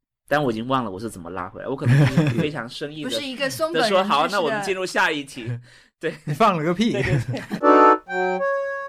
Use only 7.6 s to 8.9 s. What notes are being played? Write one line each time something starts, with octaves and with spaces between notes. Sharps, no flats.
D4 D#4 F#4 A4 B4 D5
F#3 G5
C#5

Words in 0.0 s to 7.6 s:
但我已经忘了我是怎么拉回来，我可能是非常生硬的 不是一个松本说好，那我们进入下一题。你放了个屁，